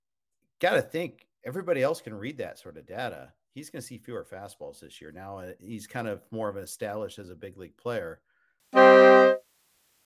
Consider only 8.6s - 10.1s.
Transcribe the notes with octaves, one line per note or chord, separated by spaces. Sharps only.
G3 C4 G4 C5 D#5